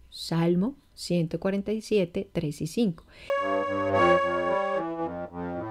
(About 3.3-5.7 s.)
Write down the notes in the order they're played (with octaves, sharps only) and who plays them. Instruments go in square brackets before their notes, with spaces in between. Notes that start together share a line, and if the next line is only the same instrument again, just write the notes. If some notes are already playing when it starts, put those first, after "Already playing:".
Already playing: [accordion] C#5
G2
G2
F2 C#5
F2
G3
E3
F2
F2
A2